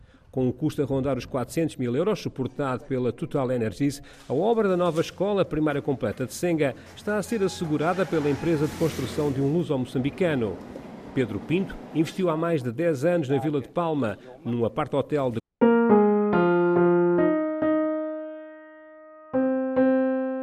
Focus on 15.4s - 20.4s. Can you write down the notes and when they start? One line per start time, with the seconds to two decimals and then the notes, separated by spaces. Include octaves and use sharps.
15.61 A#3 A#4
15.89 G#3 G#4
16.33 F3 F4
16.76 F3 F4
17.18 D#4
17.62 D#4
19.33 C4
19.76 C4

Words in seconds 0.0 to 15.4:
Com um custo a rondar os 400 mil euros, suportado pela Total Energies, a obra da nova escola primária completa de Senga está a ser assegurada pela empresa de construção de um luso-moçambicano. Pedro Pinto investiu há mais de 10 anos na Vila de Palma, num apart-hotel de